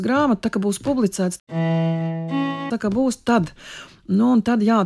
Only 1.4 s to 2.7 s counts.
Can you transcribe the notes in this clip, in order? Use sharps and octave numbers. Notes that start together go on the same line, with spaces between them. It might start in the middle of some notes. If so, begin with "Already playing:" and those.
E3
C#4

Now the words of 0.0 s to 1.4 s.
grāmata, tā kā būs publicēts,